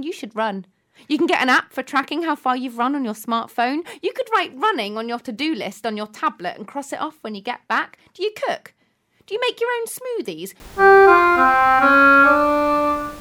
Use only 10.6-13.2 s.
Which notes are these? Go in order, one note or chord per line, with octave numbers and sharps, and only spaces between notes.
G4
F4
C4
C#4
D4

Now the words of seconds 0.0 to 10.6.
You should run. You can get an app for tracking how far you've run on your smartphone. You could write running on your to do list on your tablet and cross it off when you get back. Do you cook? Do you make your own smoothies?